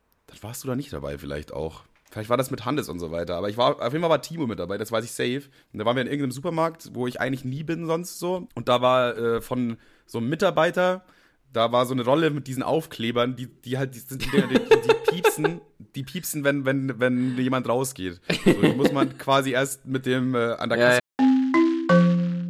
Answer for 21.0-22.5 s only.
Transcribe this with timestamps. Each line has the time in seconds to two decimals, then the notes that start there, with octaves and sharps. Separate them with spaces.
21.19 C4
21.54 E4
21.89 F3 C5